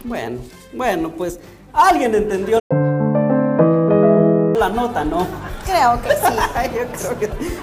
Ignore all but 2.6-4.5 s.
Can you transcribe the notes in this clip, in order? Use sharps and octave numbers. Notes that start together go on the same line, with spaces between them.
D3 C5
A3
D5
C4
E3 D#5
G#3 D#5
E5
E3